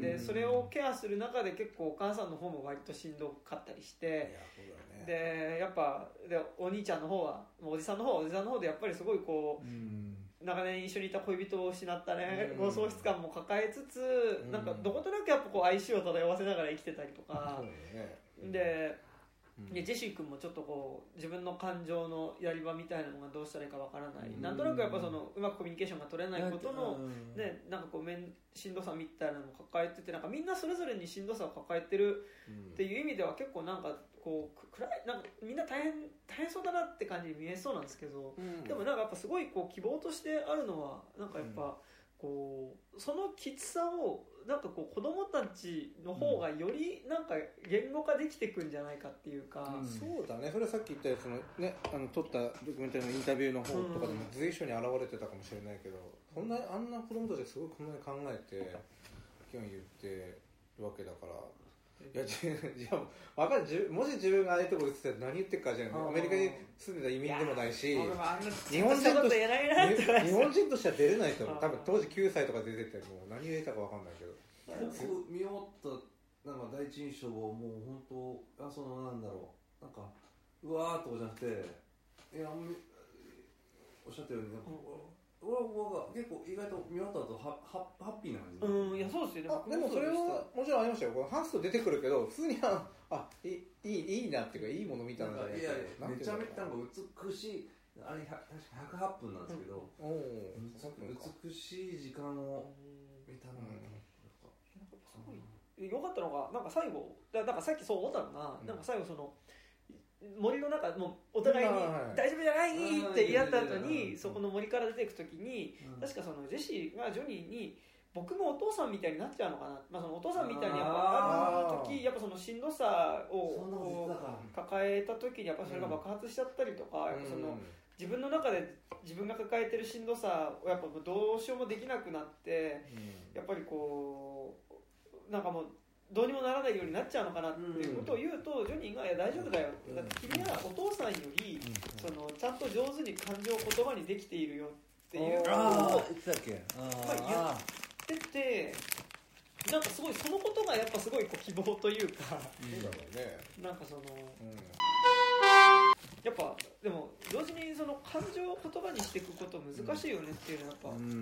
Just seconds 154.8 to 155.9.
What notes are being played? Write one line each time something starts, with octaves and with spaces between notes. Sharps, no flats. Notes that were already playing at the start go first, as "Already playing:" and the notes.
Already playing: B5
B4
G4 C6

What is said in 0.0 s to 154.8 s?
でそれをケアする中で結構お母さんの方も割としんどかったりしいてでやっぱでお兄ちゃんの方はおじさんの方はおじさんの方でやっぱりすごいこうん。う長年一緒にいた恋人を失ったね。うん。喪失感も抱えつつん。なんかどことなくやっぱこう哀愁を漂わせながら生きてたりとか。でうん。でジェシー君もちょっとこう自分の感情のやり場みたいなのがどうしたらいいかわからない、うん。なんとなくやっぱそのうまくコミュニケーションが取れないことの、うん。ね、なんかこう面しんどさみたいなのを抱えててなんかみんなそれぞれにしんどさを抱えてるうんっていう意味では結構なんかこうく暗いなんかみんな大変大変そうだなって感じに見えそうなんですけど、うん。でもなんかやっぱすごいこう希望としてあるのはなんかやっぱ、こうそのきつさをなんかこう子供たちの方がよりなんか言語化できてくんじゃないかっていうか、うん。そうだね。それはさっき言ったやつのねあの撮ったドキュメンタリーのインタビューの方とかでも随所に現れてたかもしれないけど、そんなあんな子供たちがすごいこんなに考えて意見を言ってるわけだからいやじいやわかるじもし自分がああいうところで言ってたら何言ってるかじゃないうんアメリカに住んでた移民でもないし日本人ととして日本人としては出れないと思う。うん多分当時9歳とか出ててもう何言えたかわかんないけど。僕見終わったなんか第一印象はもう本当あそのなんだろう。なんかうわーっとかじゃなくていやみおっしゃったようになんか、俺は結構意外と見終わった後ははハッピーな感じ、うんいやそうですよ。ねあ僕でもそれはもちろんありましたよ。このハンスと出てくるけど普通にあ あいいいいいいなっていうかいいもの見たなんなかいやなんめちゃめちゃななんか美しい あれ100確 か108分なんですけど、おおそうか 美しい時間を見たな、うん。すごい良かったのがなんか最後だなんかさっきそう思ったのが、うん。なんか最後その森の中もうお互いにあーはい「大丈夫じゃない!」って言い合った後うんにそこの森から出ていく時にうん。確かそのジェシーがジョニーに僕もお父さんみたいになっちゃうのかな、まあ、そのお父さんみたいにやっぱある時やっぱそのしんどさを抱えた時にやっぱそれが爆発しちゃったりとか、やっぱその自分の中で自分が抱えてるしんどさをやっぱどうしようもできなくなってやっぱりこうなんかもうどうにもならないようになっちゃうのかなっていうことを言うと、ジョニーが「いや大丈夫だよ」って。だって君はお父さんより、そのちゃんと上手に感情を言葉にできているよっていうことを言ってたっけ？言っててなんかすごいそのことがやっぱすごいこう希望というかそうだろうね。なんかそのうん。